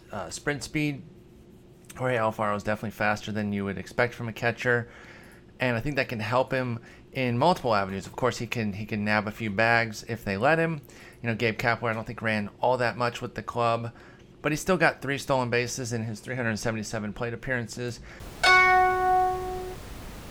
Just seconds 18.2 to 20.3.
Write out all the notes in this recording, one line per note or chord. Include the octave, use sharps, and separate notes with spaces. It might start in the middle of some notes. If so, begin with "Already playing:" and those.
F#4 F#5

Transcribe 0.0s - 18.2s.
uh, sprint speed. Jorge Alfaro is definitely faster than you would expect from a catcher, and I think that can help him in multiple avenues. Of course, he can he can nab a few bags if they let him. You know, Gabe Kapler I don't think ran all that much with the club, but he still got three stolen bases in his 377 plate appearances.